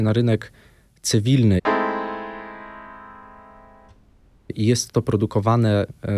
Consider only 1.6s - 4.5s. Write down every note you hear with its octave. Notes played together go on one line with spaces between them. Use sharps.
G#3 A3 C4 D#4 E4 A4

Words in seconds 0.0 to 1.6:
na rynek cywilny